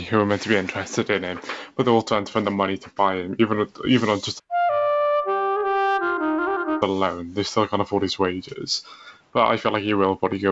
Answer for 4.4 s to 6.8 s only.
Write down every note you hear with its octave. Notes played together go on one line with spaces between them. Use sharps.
F5
D5
G4
G#4
G4
F4
D#4
F4
G4
F4
D#4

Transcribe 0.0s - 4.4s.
who are meant to be interested in him, but they're all trying to find the money to buy him, even even on just